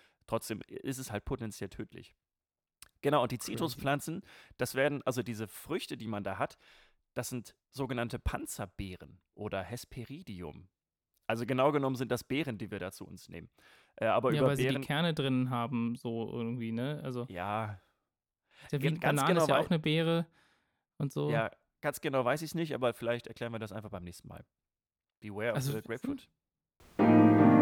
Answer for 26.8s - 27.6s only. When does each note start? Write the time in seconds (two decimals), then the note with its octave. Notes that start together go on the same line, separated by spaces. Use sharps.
26.99 A2 F3 A#3 D#4 G4
27.38 C3 D#3 A#3 D4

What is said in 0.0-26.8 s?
trotzdem ist es halt potenziell tödlich. Genau, und die Zitruspflanzen, das werden, also diese Früchte, die man da hat, das sind sogenannte Panzerbeeren oder Hesperidium. Also genau genommen sind das Beeren, die wir da zu uns nehmen. Äh, aber ja, über weil sie die Beeren, Kerne drin haben, so irgendwie, ne? Also, ja, ist ja wie Gen- eine ganz Banane genau ist ja wei- auch eine Beere und so. ja, ganz genau weiß ich es nicht, aber vielleicht erklären wir das einfach beim nächsten Mal. Beware Also, of the Grapefruit.